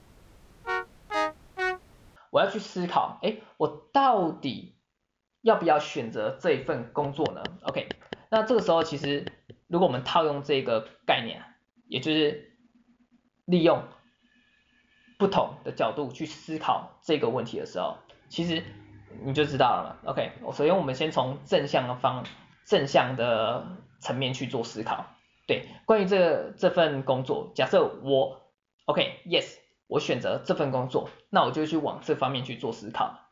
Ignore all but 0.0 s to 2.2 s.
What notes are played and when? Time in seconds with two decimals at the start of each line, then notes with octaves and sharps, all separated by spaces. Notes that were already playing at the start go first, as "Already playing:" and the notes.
0.64 F#4 A#4
1.10 D#4 G#4
1.56 F#4